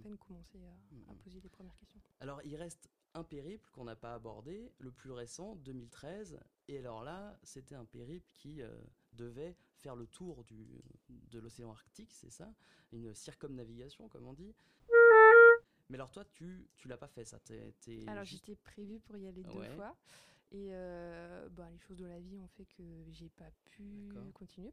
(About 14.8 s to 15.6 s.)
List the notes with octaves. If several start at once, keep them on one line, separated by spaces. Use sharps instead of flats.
A#4
A4
A#4